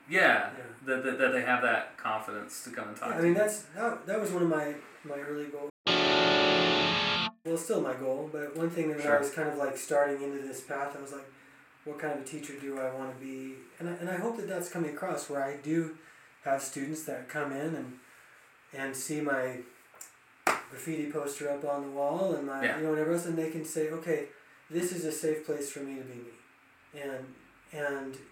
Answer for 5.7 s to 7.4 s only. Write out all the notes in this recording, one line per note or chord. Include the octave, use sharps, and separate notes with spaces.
A2 F3 A3 D4 F#4 G#4 D5